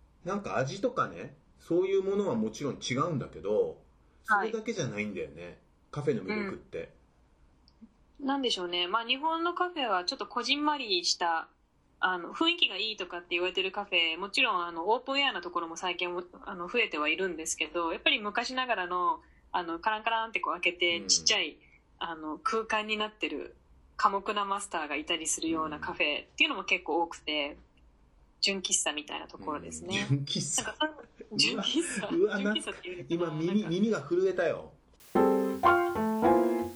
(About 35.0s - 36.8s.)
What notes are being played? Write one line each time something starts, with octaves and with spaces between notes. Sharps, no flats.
G3 C4 G#4 A4
F4 G5 C6 C#6 F6
A3
A#3 B3 E4 F4 C5 G#5